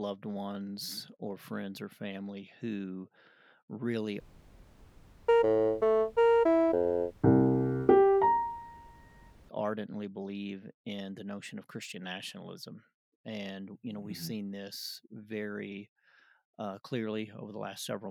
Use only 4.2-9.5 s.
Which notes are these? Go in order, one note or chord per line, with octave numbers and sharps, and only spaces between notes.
A#4
A2
A3
A#4
E4
F2
C2
G4
A#5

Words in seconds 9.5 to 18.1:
ardently believe in the notion of Christian nationalism. And, you know, we've mm-hmm. seen this very uh, clearly over the last several